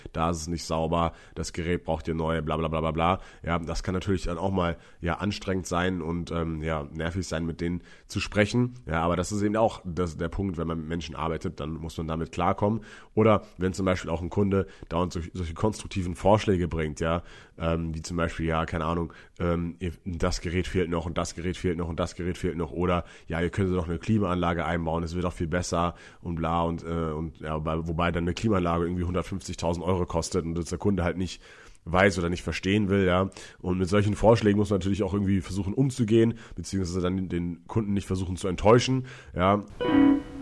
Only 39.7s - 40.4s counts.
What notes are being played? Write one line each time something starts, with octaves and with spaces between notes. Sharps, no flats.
C#4 D#4 F#4 B4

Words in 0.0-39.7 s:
da ist es nicht sauber, das Gerät braucht ihr neue, bla bla bla bla bla. Ja, das kann natürlich dann auch mal ja anstrengend sein und ähm, ja nervig sein, mit denen zu sprechen. Ja, aber das ist eben auch das, der Punkt, wenn man mit Menschen arbeitet, dann muss man damit klarkommen. Oder wenn zum Beispiel auch ein Kunde dauernd solche, solche konstruktiven Vorschläge bringt, ja, ähm, wie zum Beispiel, ja, keine Ahnung, ähm, das Gerät fehlt noch und das Gerät fehlt noch und das Gerät fehlt noch. Oder ja, ihr könnt doch eine Klimaanlage einbauen, es wird auch viel besser und bla und, äh, und ja, wobei dann eine Klimaanlage irgendwie 150.000 Euro kostet und der Kunde halt nicht weiß oder nicht verstehen will, ja. Und mit solchen Vorschlägen muss man natürlich auch irgendwie versuchen umzugehen, beziehungsweise dann den Kunden nicht versuchen zu enttäuschen, ja.